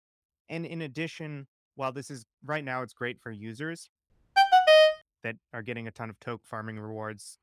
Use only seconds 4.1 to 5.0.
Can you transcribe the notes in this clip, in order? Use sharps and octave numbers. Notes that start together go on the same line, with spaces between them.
G5
F#5
D#5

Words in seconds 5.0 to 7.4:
that are getting a ton of TOKE farming rewards.